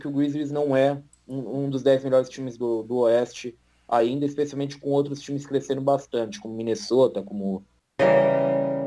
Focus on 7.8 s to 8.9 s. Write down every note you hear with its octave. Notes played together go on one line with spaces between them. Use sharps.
C#3 E3 G3 A#3 D#5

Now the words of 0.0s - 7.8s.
que o Grizzlies não é um, um dos 10 melhores times do, do Oeste ainda, especialmente com outros times crescendo bastante, como Minnesota, como